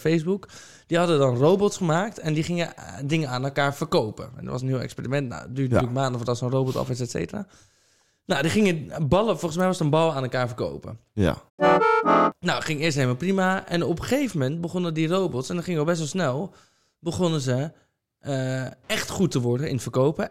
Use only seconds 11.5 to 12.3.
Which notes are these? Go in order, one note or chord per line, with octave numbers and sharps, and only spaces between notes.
E3 F#3 D4 F#4 D5
A4 A#4
F3 A3 C4 D4 D#4 G#4